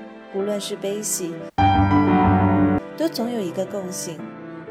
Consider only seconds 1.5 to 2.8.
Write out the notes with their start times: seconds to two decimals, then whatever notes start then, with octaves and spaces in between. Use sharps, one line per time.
1.58 G2 G5
1.75 G2
1.91 D3 B5
2.07 F#3
2.24 G2
2.40 G2
2.56 D3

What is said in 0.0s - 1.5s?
不论是悲喜，